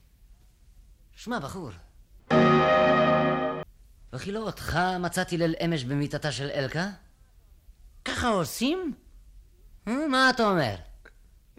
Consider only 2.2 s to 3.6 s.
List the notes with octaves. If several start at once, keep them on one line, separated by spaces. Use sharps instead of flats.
D#2 F#3 C4 D#5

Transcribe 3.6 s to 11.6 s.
וכי לא אותך מצאתי ליל אמש במיטתה של אלקה? ככה עושים? אה, מה אתה אומר?